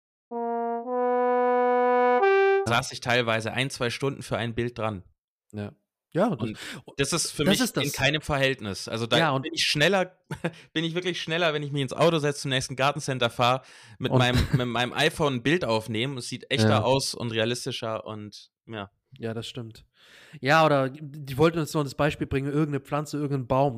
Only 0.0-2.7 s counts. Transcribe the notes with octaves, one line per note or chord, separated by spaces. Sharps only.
A#3
B3
G4